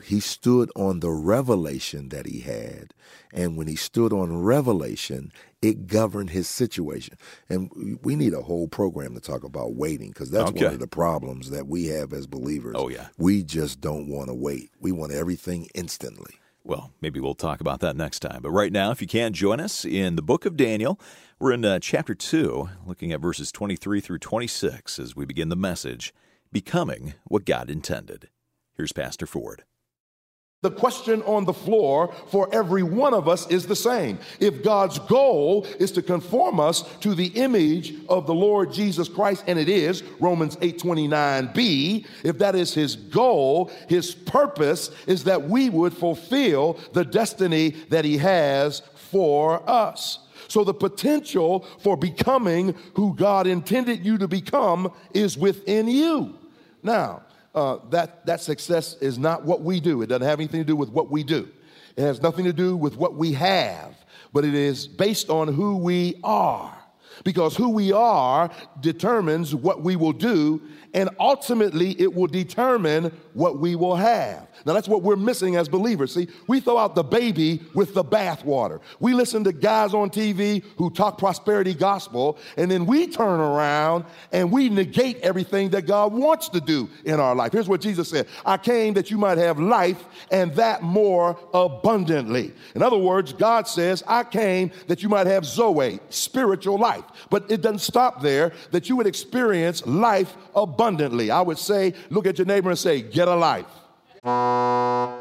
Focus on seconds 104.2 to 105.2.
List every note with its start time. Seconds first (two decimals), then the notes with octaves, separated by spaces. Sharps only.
104.25 B2